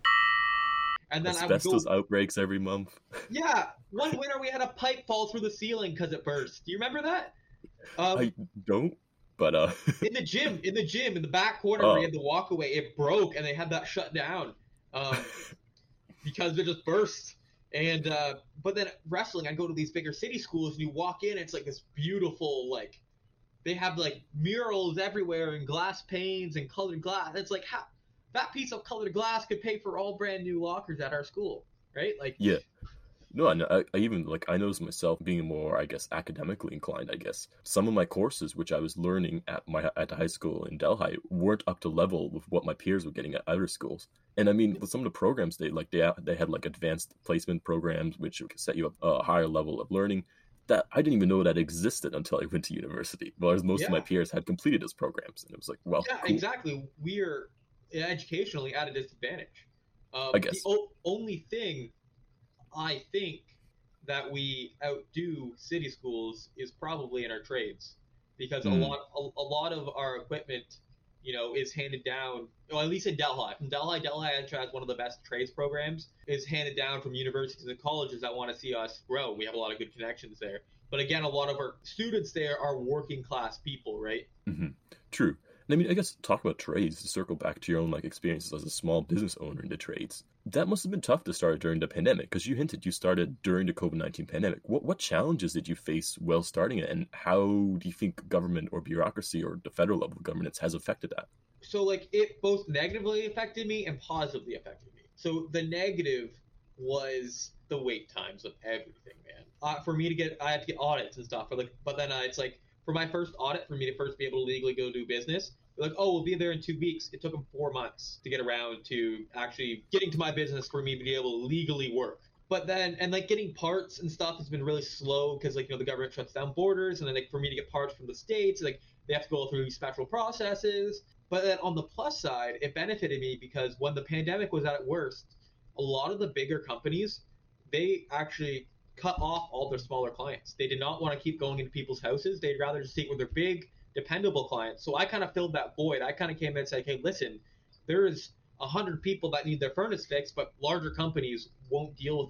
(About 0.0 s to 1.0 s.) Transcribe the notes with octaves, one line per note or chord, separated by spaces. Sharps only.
C#6 D6 E6 A#6 B6 F#7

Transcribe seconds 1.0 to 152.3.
And then asbestos I would go, outbreaks every month. yeah, one winter we had a pipe fall through the ceiling because it burst. Do you remember that? Um, I don't. But uh, in the gym, in the gym, in the back corner where you had the walkaway, it broke and they had that shut down um, because it just burst. And uh, but then wrestling, I go to these bigger city schools and you walk in, it's like this beautiful like they have like murals everywhere and glass panes and colored glass. It's like how that piece of colored glass could pay for all brand new lockers at our school, right? Like yeah. No, I, I even like I noticed myself being more, I guess, academically inclined. I guess some of my courses, which I was learning at my at the high school in Delhi, weren't up to level with what my peers were getting at other schools. And I mean, with some of the programs they like they they had like advanced placement programs, which set you up a higher level of learning. That I didn't even know that existed until I went to university. Whereas most yeah. of my peers had completed those programs, and it was like, well, yeah, cool. exactly. We're educationally at a disadvantage. Um, I guess the o- only thing I think that we outdo city schools is probably in our trades because mm. a hmm. lot a, a, lot of our equipment you know is handed down well, at least in Delhi from Delhi Delhi actually has one of the best trades programs is handed down from universities and colleges that want to see us grow we have a lot of good connections there but again a lot of our students there are working class people right mm-hmm. true I mean, I guess talk about trades to circle back to your own like experiences as a small business owner in the trades. That must have been tough to start during the pandemic because you hinted you started during the COVID nineteen pandemic. What what challenges did you face while starting it, and how do you think government or bureaucracy or the federal level of governance has affected that? So like it both negatively affected me and positively affected me. So the negative was the wait times of everything, man. Uh, for me to get, I had to get audits and stuff. For like, but then uh, it's like for my first audit, for me to first be able to legally go do business, they're like, oh, we'll be there in two weeks. It took them four months to get around to actually getting to my business for me to be able to legally work. But then, and like getting parts and stuff has been really slow because like you know the government shuts down borders, and then like for me to get parts from the states, like they have to go through these special processes. But then on the plus side, it benefited me because when the pandemic was at its worst, a lot of the bigger companies they actually cut off all their smaller clients. They did not want to keep going into people's houses. They'd rather just take with their big, dependable clients. So I kind of filled that void. I kind of came in and said, hey, listen, there's a hundred people that need their furnace fixed, but larger companies won't deal with